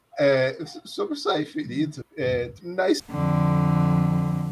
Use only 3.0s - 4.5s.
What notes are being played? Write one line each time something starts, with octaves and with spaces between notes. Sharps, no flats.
F2 D3